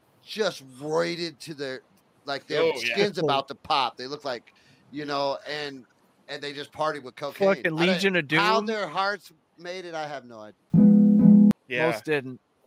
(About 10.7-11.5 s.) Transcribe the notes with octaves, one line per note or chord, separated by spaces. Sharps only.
F3 G#3 B3
F3 G#3 B3